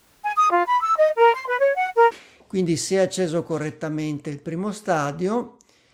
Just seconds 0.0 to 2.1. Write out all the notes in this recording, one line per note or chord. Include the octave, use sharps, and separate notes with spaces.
G#5
D#6
F4
B5
E6
D#5
A#4
C6
B4
C#5
F#5
A#4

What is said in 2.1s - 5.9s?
quindi si è acceso correttamente il primo stadio,